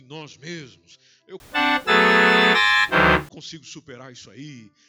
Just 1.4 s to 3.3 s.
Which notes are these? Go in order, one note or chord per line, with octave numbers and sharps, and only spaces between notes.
C4 D4 F#5 A5
F#3 A3 B3 G#4 E6 A6
G#5 C6 D6 E6 A6 A#6
D2 D#3 E3 F#3 C5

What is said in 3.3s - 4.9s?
consigo superar isso aí.